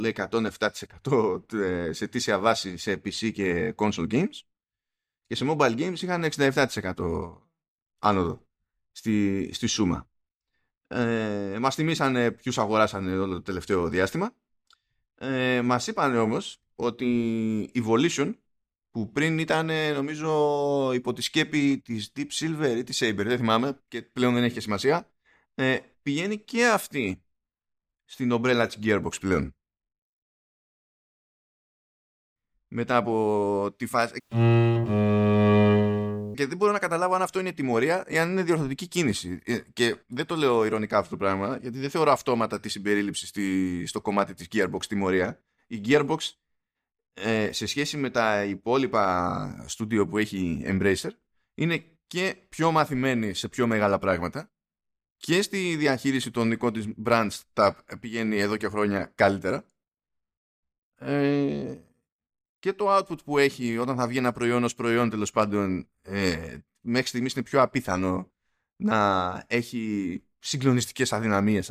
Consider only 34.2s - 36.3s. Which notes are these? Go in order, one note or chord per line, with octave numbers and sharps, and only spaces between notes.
A#2
G#2